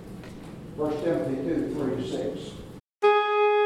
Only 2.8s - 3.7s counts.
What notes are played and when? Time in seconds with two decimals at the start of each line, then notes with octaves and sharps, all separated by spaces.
3.03 G#4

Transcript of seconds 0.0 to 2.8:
1 Timothy 2, 3 to 6.